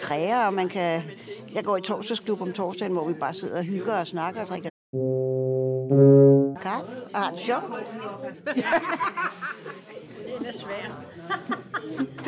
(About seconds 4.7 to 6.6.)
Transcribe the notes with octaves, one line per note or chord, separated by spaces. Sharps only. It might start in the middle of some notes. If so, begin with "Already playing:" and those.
C3
C#3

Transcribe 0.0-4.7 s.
kræger, og man kan... Jeg går i torsdagsklub om torsdagen, hvor vi bare sidder og hygger og snakker og drikker